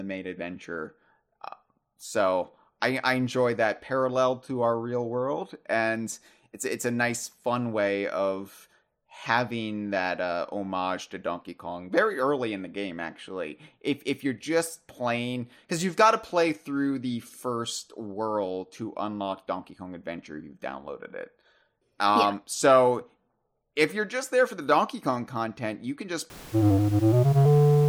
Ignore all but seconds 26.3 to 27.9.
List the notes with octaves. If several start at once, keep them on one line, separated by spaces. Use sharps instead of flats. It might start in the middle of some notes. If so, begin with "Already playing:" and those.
A2
G#2
G2
G#2
G#2
A2
B2
C#3
C#3
D3